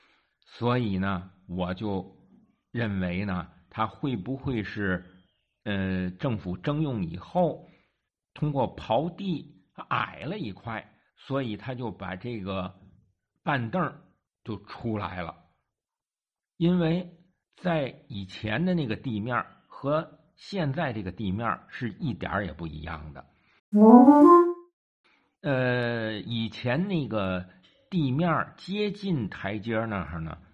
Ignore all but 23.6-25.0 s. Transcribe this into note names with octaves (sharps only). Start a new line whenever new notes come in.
G#3
A3
B3
C#4
D4
F4